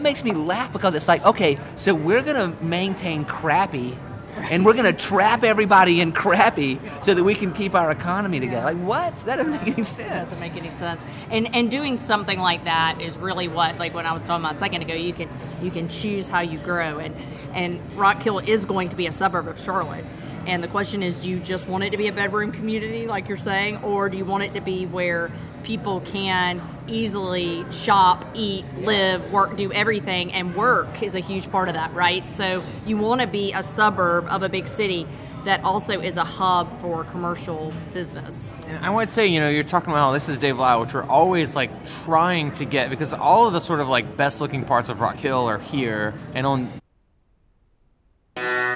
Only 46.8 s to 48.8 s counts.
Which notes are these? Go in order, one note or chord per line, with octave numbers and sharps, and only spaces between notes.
B2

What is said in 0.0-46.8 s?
makes me laugh because it's like okay so we're going to maintain crappy and we're going to trap everybody in crappy so that we can keep our economy together like what that doesn't make any sense doesn't make any sense. And and doing something like that is really what like when I was talking about a second ago, you can you can choose how you grow and and Rock Hill is going to be a suburb of Charlotte. And the question is, do you just want it to be a bedroom community, like you're saying, or do you want it to be where people can easily shop, eat, live, work, do everything, and work is a huge part of that, right? So you want to be a suburb of a big city that also is a hub for commercial business. And I would say, you know, you're talking about, oh, this is Dave Lyle, which we're always like trying to get because all of the sort of like best looking parts of Rock Hill are here and on